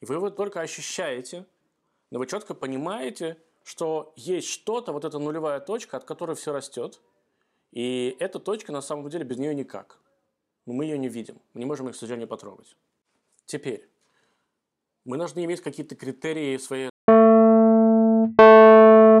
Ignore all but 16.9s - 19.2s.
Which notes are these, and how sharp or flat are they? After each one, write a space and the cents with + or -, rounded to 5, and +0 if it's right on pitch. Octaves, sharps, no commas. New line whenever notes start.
A3 +25
A3 +0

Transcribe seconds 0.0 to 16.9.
вы его только ощущаете, но вы четко понимаете, что есть что-то, вот эта нулевая точка, от которой все растет. И эта точка, на самом деле, без нее никак. Но мы ее не видим. Мы не можем их, к сожалению, потрогать. Теперь, мы должны иметь какие-то критерии своей